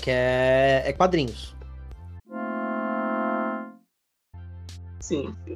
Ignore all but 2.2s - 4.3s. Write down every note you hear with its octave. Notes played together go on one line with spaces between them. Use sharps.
F3 A3 A#3 C4 D#4 F4